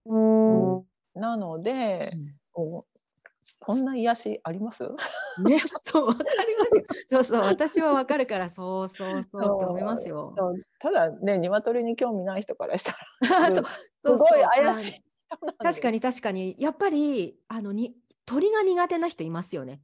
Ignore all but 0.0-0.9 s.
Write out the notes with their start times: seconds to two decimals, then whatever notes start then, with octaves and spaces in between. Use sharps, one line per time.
0.09 A3
0.46 C3 F#3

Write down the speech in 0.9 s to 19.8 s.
なので、うん、こんな癒しあります？ね、 そう、わかりますよ。そうそう、私はわかるから、そうそうそうって思いますよ。ただね、鶏に興味ない人からしたら、 そうすごい怪しい。確かに確かに、やっぱり、あのに、鳥が苦手な人いますよね。